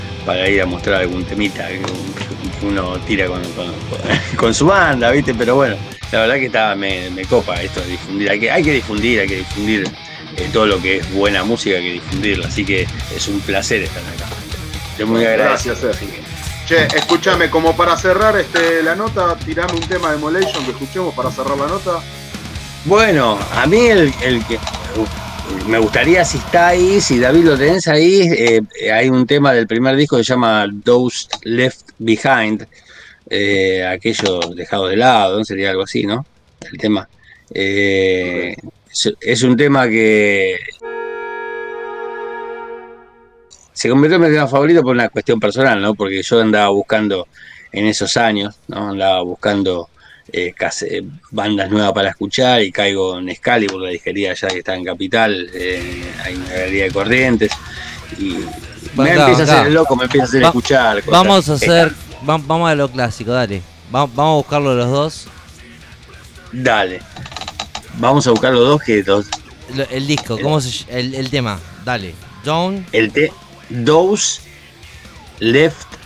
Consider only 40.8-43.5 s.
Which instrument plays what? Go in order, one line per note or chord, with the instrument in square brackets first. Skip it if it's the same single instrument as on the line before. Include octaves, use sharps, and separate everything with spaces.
[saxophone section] A#3 F#4 G#4 A#4